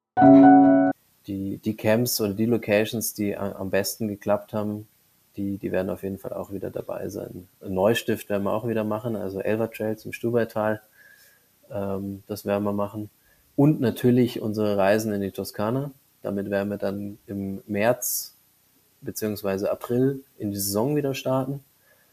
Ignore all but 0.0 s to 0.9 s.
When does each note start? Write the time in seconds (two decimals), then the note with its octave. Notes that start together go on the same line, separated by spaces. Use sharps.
0.17 F#5
0.22 C#3 G3 C#4 E5
0.43 F#5
0.64 E5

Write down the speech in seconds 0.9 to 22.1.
die, die Camps oder die Locations, die am besten geklappt haben, die, die werden auf jeden Fall auch wieder dabei sein. Neustift werden wir auch wieder machen, also Elver Trail zum Stubaital. Ähm, das werden wir machen. Und natürlich unsere Reisen in die Toskana. Damit werden wir dann im März beziehungsweise April in die Saison wieder starten.